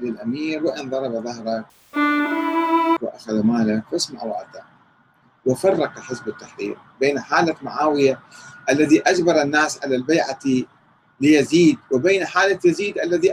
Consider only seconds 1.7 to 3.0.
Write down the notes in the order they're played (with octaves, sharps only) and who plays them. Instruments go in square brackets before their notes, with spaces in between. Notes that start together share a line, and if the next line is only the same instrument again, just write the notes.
[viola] D4
E4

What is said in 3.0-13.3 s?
وأخذ مالك فاسمع وأطع. وفرق حزب التحرير بين حالة معاوية الذي أجبر الناس على البيعة ليزيد وبين حالة يزيد الذي